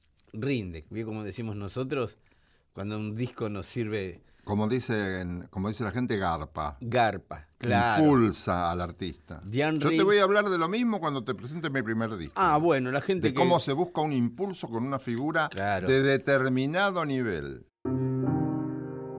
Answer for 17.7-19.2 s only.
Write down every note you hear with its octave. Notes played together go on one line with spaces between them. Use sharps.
C3
D#3 G3